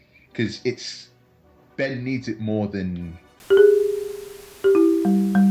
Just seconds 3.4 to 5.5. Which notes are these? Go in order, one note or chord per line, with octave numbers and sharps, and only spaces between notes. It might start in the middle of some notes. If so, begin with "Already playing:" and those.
G4
G#4
G4
E4
G3
G3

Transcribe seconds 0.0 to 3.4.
because it's Ben needs it more than